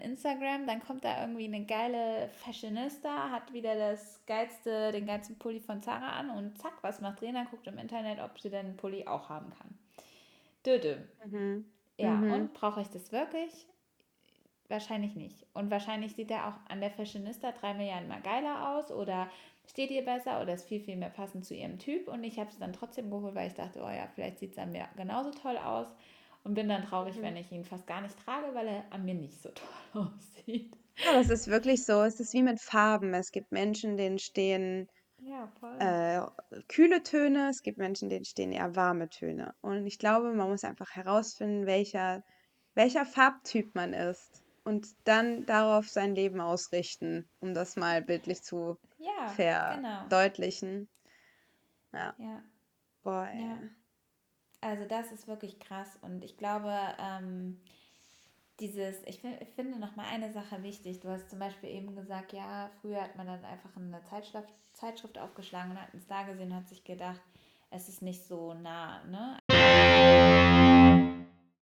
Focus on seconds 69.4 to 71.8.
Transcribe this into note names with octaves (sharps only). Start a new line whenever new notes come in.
F2 C4